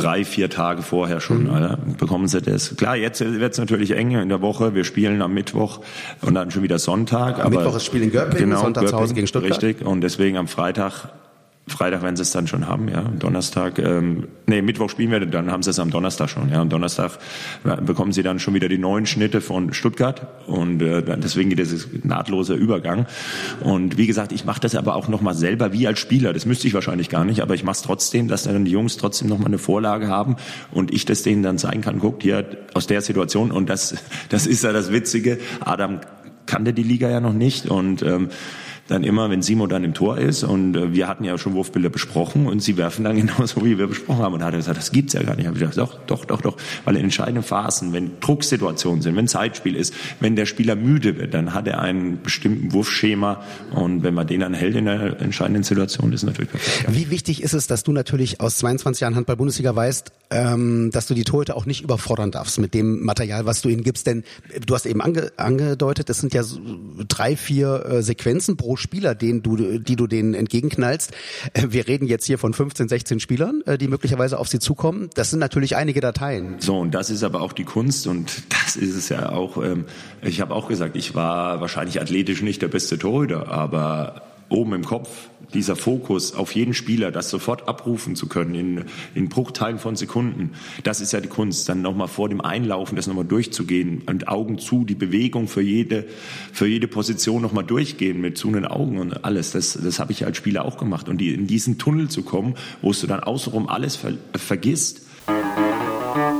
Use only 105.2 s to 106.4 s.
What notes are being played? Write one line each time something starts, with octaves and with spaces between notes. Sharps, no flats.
G#2
G2
G#2
A2
A#2
A2
B2
D3